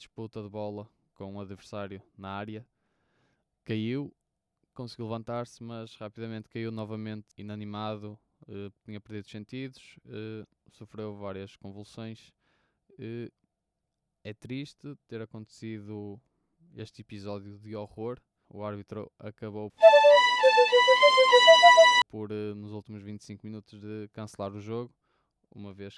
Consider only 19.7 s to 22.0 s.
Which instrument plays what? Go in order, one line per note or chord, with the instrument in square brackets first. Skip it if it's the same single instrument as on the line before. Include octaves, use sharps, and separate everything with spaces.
[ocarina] E5 [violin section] A5
[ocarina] D5
D5
[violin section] B5
[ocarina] C5 [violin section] A5
[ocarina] B4
[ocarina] B4 [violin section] B5
[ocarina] C5
[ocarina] D5 [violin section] C6
[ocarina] C5
[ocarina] B4 [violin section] B5
[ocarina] E5
F5
E5